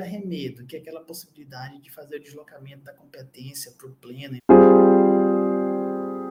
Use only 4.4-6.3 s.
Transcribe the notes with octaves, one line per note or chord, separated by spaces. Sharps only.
G3 C4 F4 G#4 C5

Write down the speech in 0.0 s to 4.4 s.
arremedo, que é aquela possibilidade de fazer o deslocamento da competência para o pleno em